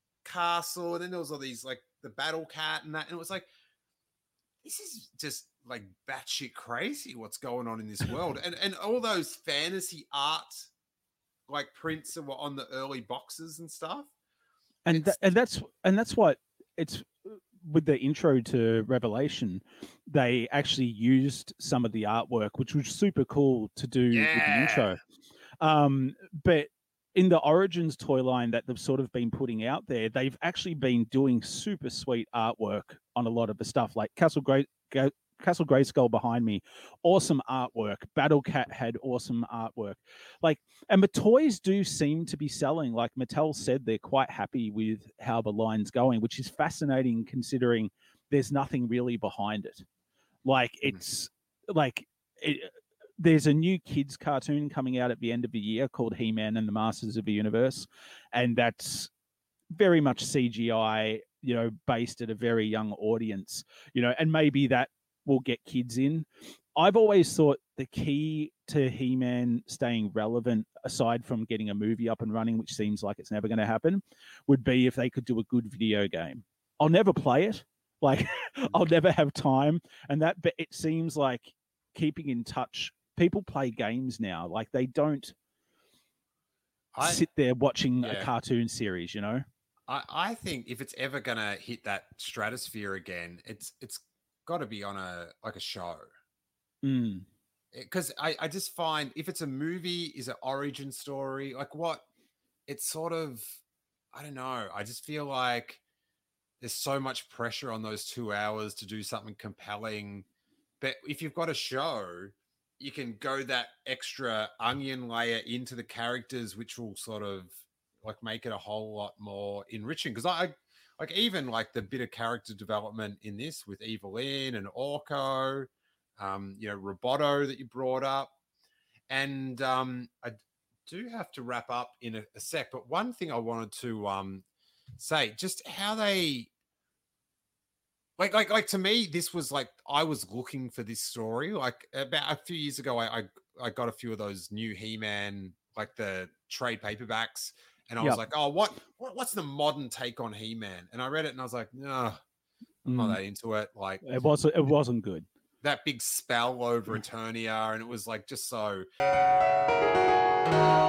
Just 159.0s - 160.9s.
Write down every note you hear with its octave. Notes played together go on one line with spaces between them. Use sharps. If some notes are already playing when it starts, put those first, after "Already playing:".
Already playing: C#3 F#5
F#5
E5
A#4
G#4
F#4
G#4
E3
D#3 F#4